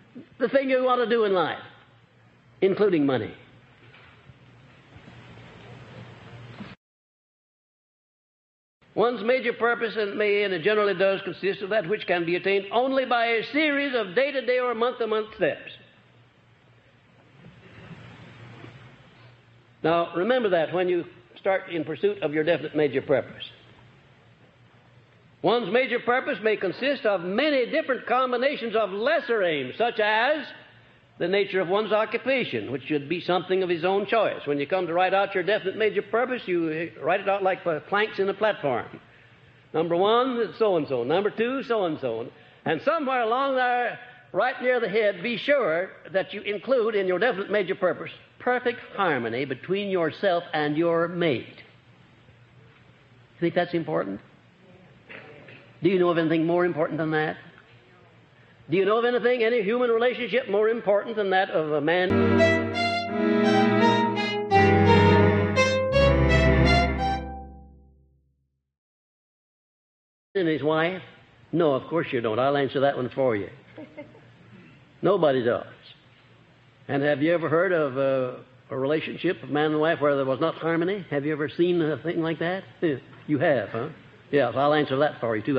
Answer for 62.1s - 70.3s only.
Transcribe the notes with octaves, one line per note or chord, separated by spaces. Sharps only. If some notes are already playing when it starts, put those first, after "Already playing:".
Already playing: G2 G3 A#3 E4
E5
F5
A#2 G#3 E4
G5
A#4
G#4
G2 E3 G#3 G4
A#4
C5
C#2 C3 E3 C#5
E5
F5
G5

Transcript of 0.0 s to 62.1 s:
the thing you want to do in life including money. One's major purpose and may, and generally does, consist of that which can be attained only by a series of day to day or month to month steps. Now, remember that when you start in pursuit of your definite major purpose. One's major purpose may consist of many different combinations of lesser aims, such as the nature of one's occupation, which should be something of his own choice. When you come to write out your definite major purpose, you write it out like planks in a platform. Number one, so and so. Number two, so and so. And somewhere along there, right near the head, be sure that you include in your definite major purpose perfect harmony between yourself and your mate. You think that's important? Do you know of anything more important than that? Do you know of anything, any human relationship more important than that of a man